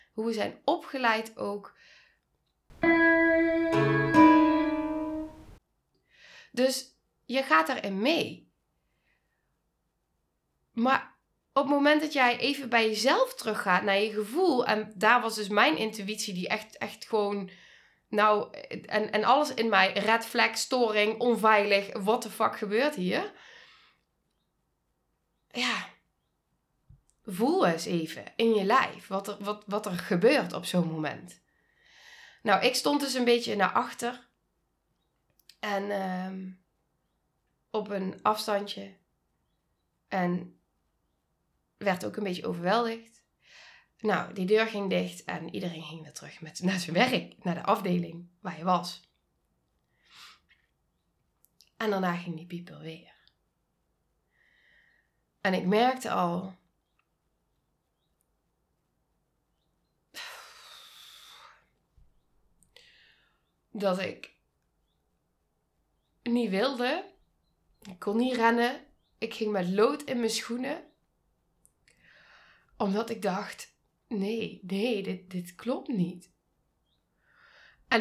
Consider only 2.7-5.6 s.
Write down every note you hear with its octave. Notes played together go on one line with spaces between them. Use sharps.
E4
C#3 A3
D4 D#4 B4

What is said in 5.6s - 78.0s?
Dus je gaat erin mee. Maar op het moment dat jij even bij jezelf teruggaat naar je gevoel. En daar was dus mijn intuïtie die echt, echt gewoon. Nou, en, en alles in mij, red flag, storing, onveilig, what the fuck gebeurt hier? Ja, voel eens even in je lijf wat er, wat, wat er gebeurt op zo'n moment. Nou, ik stond dus een beetje naar achter. En uh, op een afstandje. En werd ook een beetje overweldigd. Nou, die deur ging dicht en iedereen ging weer terug met, naar zijn werk, naar de afdeling waar hij was. En daarna ging die piepel weer. En ik merkte al. Dat ik niet wilde. Ik kon niet rennen. Ik ging met lood in mijn schoenen omdat ik dacht, nee, nee, dit, dit klopt niet. En